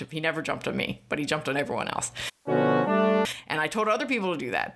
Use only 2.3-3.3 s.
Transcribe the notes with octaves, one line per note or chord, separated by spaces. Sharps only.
B2 D3 F3 B3 C#4 F#4
G3 A3 D4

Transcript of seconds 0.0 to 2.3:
He never jumped on me, but he jumped on everyone else.